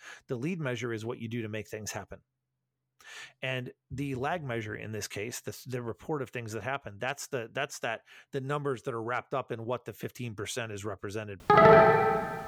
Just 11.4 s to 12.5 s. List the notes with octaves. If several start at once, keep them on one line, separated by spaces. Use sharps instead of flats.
G#4
E5
A4
G5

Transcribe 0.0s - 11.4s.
The lead measure is what you do to make things happen. And the lag measure in this case, the, the report of things that happen, that's the that's that the numbers that are wrapped up in what the 15% is represented